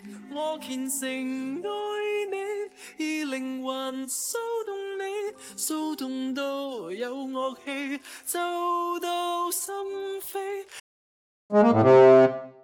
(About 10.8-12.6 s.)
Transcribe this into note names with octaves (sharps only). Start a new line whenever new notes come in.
G#3
A#3
A2
C3